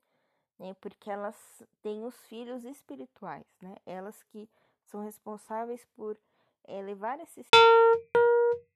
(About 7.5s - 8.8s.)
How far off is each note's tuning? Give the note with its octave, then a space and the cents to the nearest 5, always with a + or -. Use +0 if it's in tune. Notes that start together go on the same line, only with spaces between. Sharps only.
A#4 -30
A#4 +30